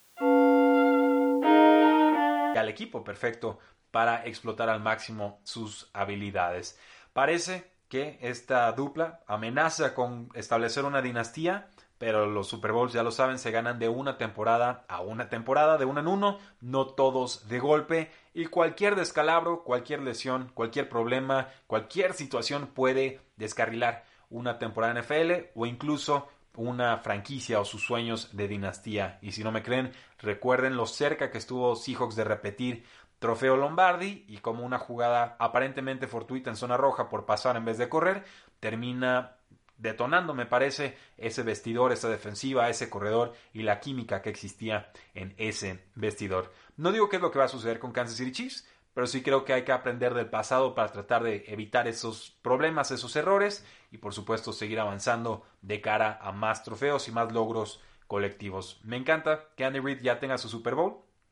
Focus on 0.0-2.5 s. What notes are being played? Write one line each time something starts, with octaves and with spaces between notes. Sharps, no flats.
C#4 B4 F5 A5
D#4 G#4 A#4 D#5 F5
A5
D4 F5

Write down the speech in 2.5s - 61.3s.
al equipo perfecto para explotar al máximo sus habilidades. Parece que esta dupla amenaza con establecer una dinastía, pero los Super Bowls ya lo saben, se ganan de una temporada a una temporada, de uno en uno, no todos de golpe, y cualquier descalabro, cualquier lesión, cualquier problema, cualquier situación puede descarrilar una temporada NFL o incluso una franquicia o sus sueños de dinastía. Y si no me creen, recuerden lo cerca que estuvo Seahawks de repetir trofeo Lombardi y como una jugada aparentemente fortuita en zona roja por pasar en vez de correr, termina detonando, me parece, ese vestidor, esa defensiva, ese corredor y la química que existía en ese vestidor. No digo qué es lo que va a suceder con Kansas City Chiefs, pero sí creo que hay que aprender del pasado para tratar de evitar esos problemas, esos errores y por supuesto seguir avanzando de cara a más trofeos y más logros colectivos. Me encanta que Andy Reid ya tenga su Super Bowl.